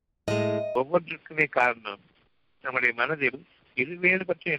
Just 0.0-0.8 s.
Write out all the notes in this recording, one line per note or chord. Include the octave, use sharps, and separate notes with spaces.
A2 G#3 D#5